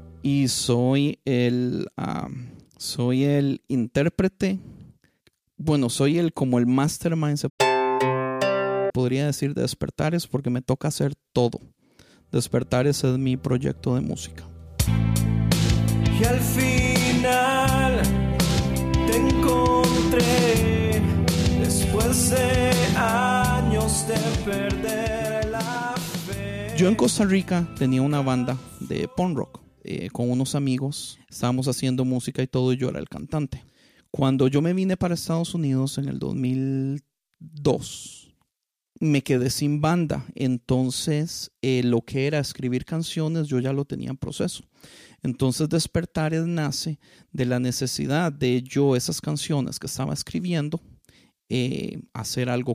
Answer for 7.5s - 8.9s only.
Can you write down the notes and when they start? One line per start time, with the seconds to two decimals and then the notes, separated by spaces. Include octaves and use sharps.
7.60 C3 A5
8.01 C3
8.41 G3